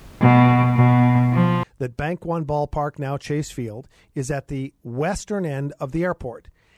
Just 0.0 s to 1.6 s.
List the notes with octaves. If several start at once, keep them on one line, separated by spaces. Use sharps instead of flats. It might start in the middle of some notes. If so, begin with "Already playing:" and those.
B2
B2
F3